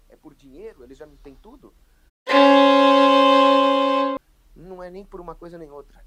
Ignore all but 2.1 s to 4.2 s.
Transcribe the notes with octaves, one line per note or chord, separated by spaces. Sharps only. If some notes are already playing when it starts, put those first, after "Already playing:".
C#4 C5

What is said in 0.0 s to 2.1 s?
É por dinheiro? Eles já não têm tudo?